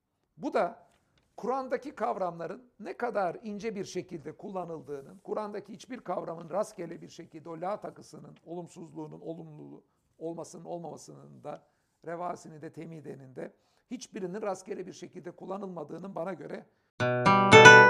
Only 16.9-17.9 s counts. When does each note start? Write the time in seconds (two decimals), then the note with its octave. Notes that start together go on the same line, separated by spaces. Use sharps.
17.00 B2
17.26 G3
17.52 B2 A4
17.65 B4